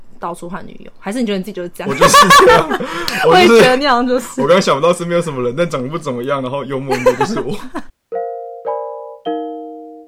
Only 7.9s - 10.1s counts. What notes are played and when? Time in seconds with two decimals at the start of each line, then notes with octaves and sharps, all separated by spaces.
8.12 A#4 C5 F5
8.65 A#4 C5 D5 G#5 B5
9.25 D#4 A#4 F5 G7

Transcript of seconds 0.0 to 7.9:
到处换女友，还是你觉得你自己就是这样？我就是这样，我也觉得那样就是。我刚刚想不到身边有什么人，但长得不怎么样，然后幽默的就是我。